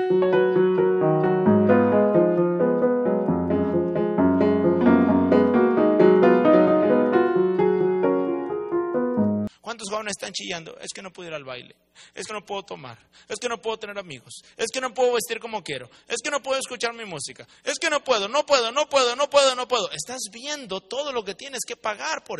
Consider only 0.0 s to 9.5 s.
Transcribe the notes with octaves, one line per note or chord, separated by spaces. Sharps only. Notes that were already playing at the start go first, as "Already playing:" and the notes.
Already playing: F#4
F#3
C#5
F#3 B4
F#3
F#3 A#4
D#3
F#3 F#4
G#2
B3 F4
G#3
F3 D#4
F3
G#3 B3
B3
F#3 G#3
F2
F#2 G#3
F3
F3 G#3
F#2
F#2 G#3
F3
B3
F#2 A#3
F#2
G#3 B3
A#3 F#4
G#3 D#4
F#3 G#3
B3 F4
D#4
F#3
D#4
G#3
B3
F4 F#4
F#3
F#3 G#4
F#3
C#4 A#4
F4
G#4
F4
B3
G#2